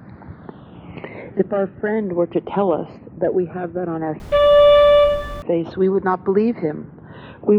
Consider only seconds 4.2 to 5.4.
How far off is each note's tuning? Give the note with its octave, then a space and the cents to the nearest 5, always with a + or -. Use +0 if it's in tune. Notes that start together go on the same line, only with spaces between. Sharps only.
D5 -15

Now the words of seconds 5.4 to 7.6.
face, we would not believe him. We